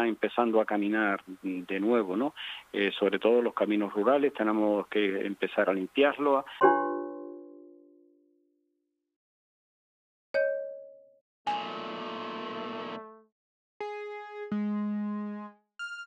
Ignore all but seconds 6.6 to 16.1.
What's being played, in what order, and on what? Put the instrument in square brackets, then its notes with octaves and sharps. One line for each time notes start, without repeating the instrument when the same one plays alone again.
[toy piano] D4 F4 G4 B4 C#5 C6
[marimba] C#5 D#5 G6
[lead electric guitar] B1 A#2 [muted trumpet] A3 [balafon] G#5
[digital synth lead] G#4
G#3
F6